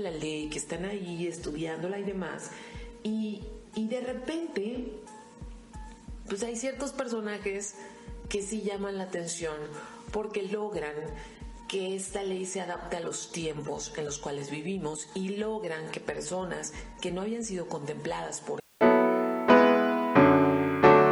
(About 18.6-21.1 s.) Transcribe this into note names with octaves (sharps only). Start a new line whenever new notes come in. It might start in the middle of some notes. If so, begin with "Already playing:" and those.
F#3 B3 E4 A4
G#3 B3 E4 B4
F#2 D3 F#3
D3 F#3 A3 D4 F#4